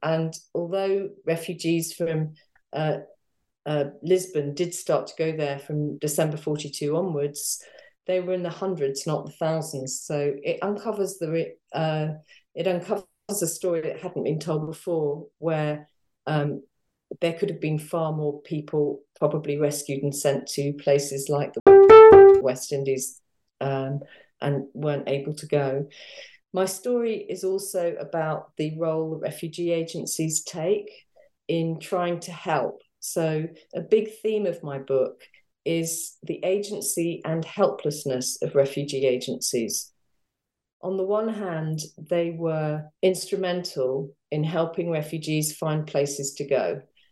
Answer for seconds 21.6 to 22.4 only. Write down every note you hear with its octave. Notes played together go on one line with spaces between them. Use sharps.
G4
A4
G4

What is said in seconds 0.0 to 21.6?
And although refugees from uh, uh, Lisbon did start to go there from December 42 onwards, they were in the hundreds, not the thousands. So it uncovers the uh, it uncovers a story that hadn't been told before, where um, there could have been far more people probably rescued and sent to places like the